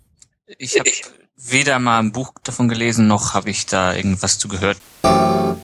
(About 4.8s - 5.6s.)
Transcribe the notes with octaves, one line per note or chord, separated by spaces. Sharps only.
A1 F#2 C3 A3 G4 G5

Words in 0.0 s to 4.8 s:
Ich habe weder mal ein Buch davon gelesen, noch habe ich da irgendwas zu gehört.